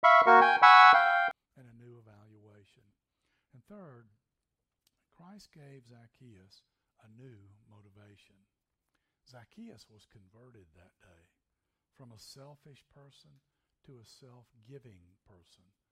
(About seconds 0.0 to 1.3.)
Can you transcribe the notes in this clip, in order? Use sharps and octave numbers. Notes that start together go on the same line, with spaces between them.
E5 F5 B5 C#6
A#3 F#4 A#4 C#6
G5 G#5
F#5 G#5 B5 C#6 E6
F5 G5